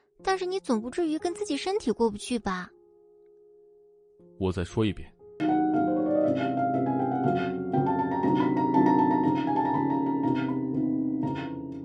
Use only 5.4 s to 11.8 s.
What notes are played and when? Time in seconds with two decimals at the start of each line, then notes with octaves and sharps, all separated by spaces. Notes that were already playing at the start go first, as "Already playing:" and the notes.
Already playing: D#2 D#3 F#3 F5
5.48 F#5
5.73 D#2 D#3 F#3 F5
5.87 C5
5.96 C#5
6.06 D5
6.15 D#5
6.24 C#2 C3 E3 E5
6.41 F5
6.57 F5
6.74 C#2 C3 E3 E5
6.86 G#5
6.99 G5
7.11 F#5
7.24 F2 C#3 F#3 F5
7.73 F2 C#3 F#3 G5
7.86 A5
7.99 A5
8.11 A#5
8.23 D2 C3 D#3 F#3 A#5
8.40 B5
8.57 A#5
8.73 D2 C3 D#3 F#3 A5
8.86 A#5
8.99 A5
9.11 A#5
9.23 D#2 C#3 F3 A#5
9.47 G#5
9.56 A5
9.65 A#5
9.73 D#2 C#3 F3 B5
9.90 A#5
10.06 A#5
10.23 E2 C3 D#3 A#5
10.48 B5
10.73 E2 C3 D#3
11.23 F2 C#3 E3 A#5